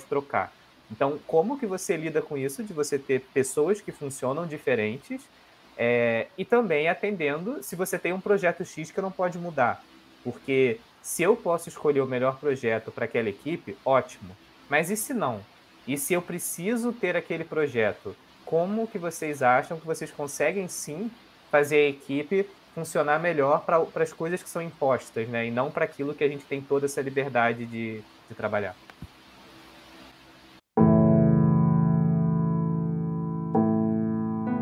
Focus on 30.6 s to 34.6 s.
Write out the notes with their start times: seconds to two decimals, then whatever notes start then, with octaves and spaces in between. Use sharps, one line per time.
30.77 F#2 A2 C#3 E3 A3
33.55 A2
34.47 B3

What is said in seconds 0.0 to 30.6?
trocar. Então, como que você lida com isso de você ter pessoas que funcionam diferentes é, e também atendendo se você tem um projeto X que não pode mudar? Porque se eu posso escolher o melhor projeto para aquela equipe, ótimo. Mas e se não? E se eu preciso ter aquele projeto? Como que vocês acham que vocês conseguem sim fazer a equipe funcionar melhor para as coisas que são impostas, né? E não para aquilo que a gente tem toda essa liberdade de, de trabalhar.